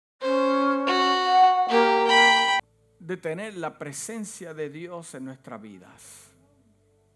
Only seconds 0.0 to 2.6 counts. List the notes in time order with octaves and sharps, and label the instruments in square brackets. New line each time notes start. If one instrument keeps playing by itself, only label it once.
[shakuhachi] C#4 [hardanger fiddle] C5
[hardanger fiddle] F#4
[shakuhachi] F#5
[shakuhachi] A#3 [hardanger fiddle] G4
[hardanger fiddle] G5 B5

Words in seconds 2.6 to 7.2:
de tener la presencia de Dios en nuestras vidas.